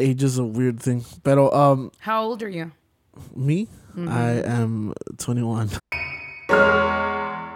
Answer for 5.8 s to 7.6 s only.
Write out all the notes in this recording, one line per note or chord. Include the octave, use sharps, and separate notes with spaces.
C#7 D#7
E2 G#3 C#5 F6